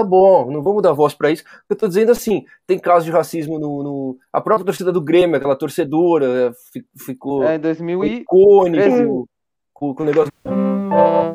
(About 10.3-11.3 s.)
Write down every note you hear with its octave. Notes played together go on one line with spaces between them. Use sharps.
G3 C4
E3 C5 D5 A5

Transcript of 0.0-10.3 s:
bom, não vamos dar voz pra isso. Eu tô dizendo assim, tem casos de racismo no, no- A própria torcida do Grêmio, aquela torcedora, fi- ficou É, em 2000 e... icônico com, com o negócio